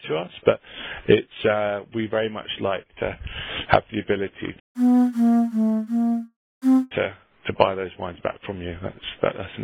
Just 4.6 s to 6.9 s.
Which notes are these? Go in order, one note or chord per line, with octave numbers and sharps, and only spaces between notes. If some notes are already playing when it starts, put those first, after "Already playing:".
B3
A#3
A3
A#3
C4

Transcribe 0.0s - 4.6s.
to us, but it's uh, we very much like to have the ability